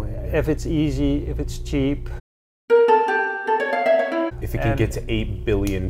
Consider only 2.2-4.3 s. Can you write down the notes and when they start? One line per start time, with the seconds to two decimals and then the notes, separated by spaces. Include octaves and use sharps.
2.70 A#4
2.88 A4
3.08 G4
3.47 A4
3.60 C#5
3.73 F5
3.86 E5
3.99 C#5
4.12 E4